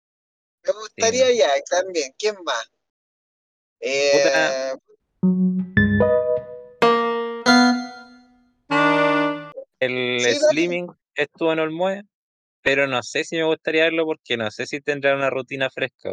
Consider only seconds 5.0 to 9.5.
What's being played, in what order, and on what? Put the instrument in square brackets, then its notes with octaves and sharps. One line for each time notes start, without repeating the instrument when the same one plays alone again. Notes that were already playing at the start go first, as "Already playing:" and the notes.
[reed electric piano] F#3
C#2 G2 G#3 A6
B4 D#5
[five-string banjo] A#3
[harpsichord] B3 F5
[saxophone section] D#3 D4